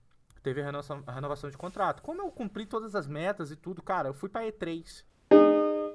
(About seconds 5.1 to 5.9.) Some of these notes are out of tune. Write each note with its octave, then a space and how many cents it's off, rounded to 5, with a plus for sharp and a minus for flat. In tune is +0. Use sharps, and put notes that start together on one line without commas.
D#4 -35 G#4 -30